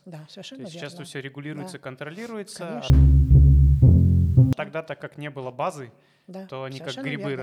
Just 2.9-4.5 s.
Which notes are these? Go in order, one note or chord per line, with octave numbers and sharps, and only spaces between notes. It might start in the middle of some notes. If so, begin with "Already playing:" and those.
Already playing: C#2 C3 C4
C#2 C3
F2 C3
C3